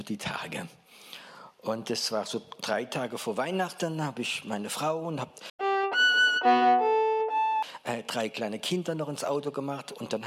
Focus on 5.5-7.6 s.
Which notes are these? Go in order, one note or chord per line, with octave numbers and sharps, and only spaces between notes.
G4
F#6
B3 F#4
A4
A5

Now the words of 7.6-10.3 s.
äh, drei kleine Kinder noch ins Auto gemacht. Und dann